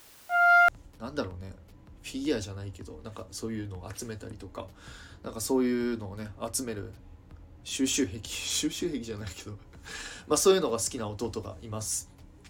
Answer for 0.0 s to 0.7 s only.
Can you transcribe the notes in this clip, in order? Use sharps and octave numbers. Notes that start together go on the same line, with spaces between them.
F5